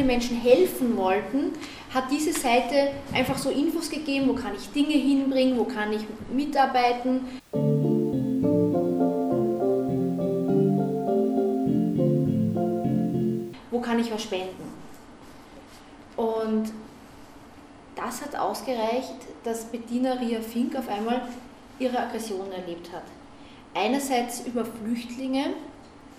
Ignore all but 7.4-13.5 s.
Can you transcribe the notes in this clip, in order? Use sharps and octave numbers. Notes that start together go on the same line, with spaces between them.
D3 A3 C4 A4 D5
A3 D4 F4 A4
C3 A3 C4
A2 F3 D4 A4 D5
F3 C4 F4 C5 F5
C4 A4 D5 F5
C3 A3 F4 C5 F5
C4 G4 D5 F5
C3 F3 C4 G4
F3 C4 G4 D5
D3 G3 D4 G4 F5
C4 A4 F5
A3 C4 G4 D5 F5
A3 C4 G4 F5
C3 F3 A3 D4
D3 A3 C4 F4 C5
A2 F3 A3
A3 F4 C5 F5
C3 F3 A3 D4
C3 A3 F4